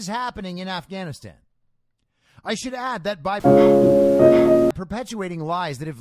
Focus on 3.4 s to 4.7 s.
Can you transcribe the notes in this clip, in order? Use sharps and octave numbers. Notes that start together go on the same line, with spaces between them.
C#3 F3 G#3 C#4 C#5 F5
C#3 F3 G#3 C#4
C#3 F3 A#3 D#5
D#5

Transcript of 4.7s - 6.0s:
perpetuating lies that have